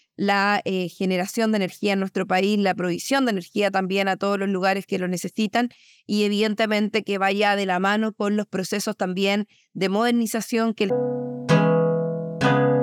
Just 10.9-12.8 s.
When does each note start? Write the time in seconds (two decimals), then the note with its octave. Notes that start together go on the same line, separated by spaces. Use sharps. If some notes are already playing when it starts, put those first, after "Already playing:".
Already playing: C#3 G#3 B3
11.49 E3 G#3 C#4
12.41 C#3 G#3 B3 D4 G#4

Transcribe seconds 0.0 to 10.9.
la eh, generación de energía en nuestro país, la provisión de energía también a todos los lugares que lo necesitan y evidentemente que vaya de la mano con los procesos también de modernización que el